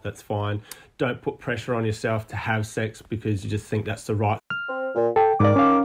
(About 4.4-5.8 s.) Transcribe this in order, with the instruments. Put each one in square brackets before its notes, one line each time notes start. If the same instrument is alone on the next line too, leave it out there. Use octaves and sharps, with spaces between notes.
[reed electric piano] F6
[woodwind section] C4
A#2
[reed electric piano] A4 [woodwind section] G5
[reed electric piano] G#2 D5 [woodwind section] D#3 A#4 D6
[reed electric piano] C#4 F5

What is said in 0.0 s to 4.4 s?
That's fine. Don't put pressure on yourself to have sex because you just think that's the right